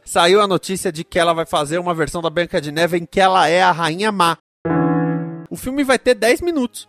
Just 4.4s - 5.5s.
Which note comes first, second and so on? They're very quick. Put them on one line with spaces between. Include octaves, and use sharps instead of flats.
E3 D3 C#4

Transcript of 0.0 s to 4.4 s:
Saiu a notícia de que ela vai fazer uma versão da Branca de Neve em que ela é a Rainha Má.